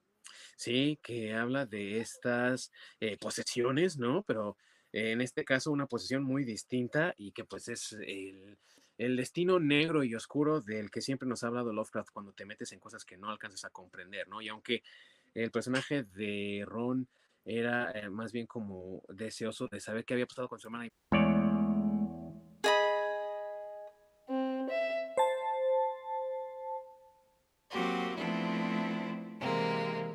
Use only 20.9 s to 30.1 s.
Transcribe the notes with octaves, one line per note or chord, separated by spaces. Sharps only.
E2 G#3 A3 C#5 D5
G#4 D#5 B5
C4
E5
C5 A5
F#3 A#3 C4 F#4 G4
F3 A3 B3 C4 D4 E4
C3 E3 G#3 A#3 C4